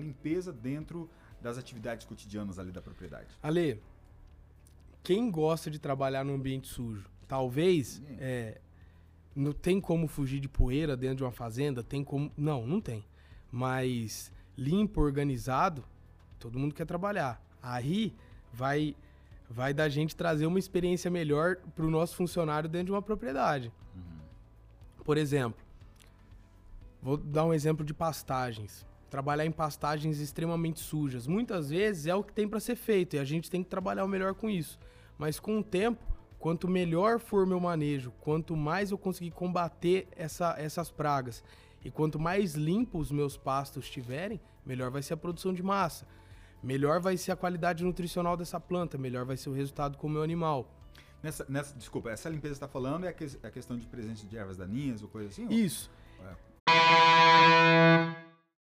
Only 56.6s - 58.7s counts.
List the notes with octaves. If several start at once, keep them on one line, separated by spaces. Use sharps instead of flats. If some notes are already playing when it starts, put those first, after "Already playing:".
E3 B4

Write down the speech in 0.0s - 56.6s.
limpeza dentro das atividades cotidianas ali da propriedade? Ale, quem gosta de trabalhar num ambiente sujo? Talvez é, não tem como fugir de poeira dentro de uma fazenda, tem como. Não, não tem. Mas limpo, organizado, todo mundo quer trabalhar. Aí vai vai da gente trazer uma experiência melhor para o nosso funcionário dentro de uma propriedade. Por exemplo, vou dar um exemplo de pastagens. Trabalhar em pastagens extremamente sujas. Muitas vezes é o que tem para ser feito e a gente tem que trabalhar o melhor com isso. Mas com o tempo, quanto melhor for meu manejo, quanto mais eu conseguir combater essa, essas pragas e quanto mais limpos os meus pastos estiverem, melhor vai ser a produção de massa. Melhor vai ser a qualidade nutricional dessa planta, melhor vai ser o resultado com o meu animal. Nessa, nessa, desculpa, essa limpeza que você está falando é a, que- a questão de presença de ervas daninhas ou coisa assim? ou- Isso. É.